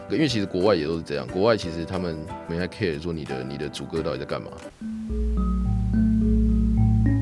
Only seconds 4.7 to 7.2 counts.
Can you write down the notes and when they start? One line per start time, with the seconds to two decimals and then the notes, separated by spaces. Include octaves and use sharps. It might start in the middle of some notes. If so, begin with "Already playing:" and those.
4.81 A3
5.10 A#1
5.37 F#3
5.66 A2
5.94 A3
6.22 A#1
6.49 F#3
6.78 A2
7.06 C#4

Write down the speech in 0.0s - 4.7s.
因为其实国外也都是这样，国外其实他们 没太 care 说你的你的主歌到底在干嘛，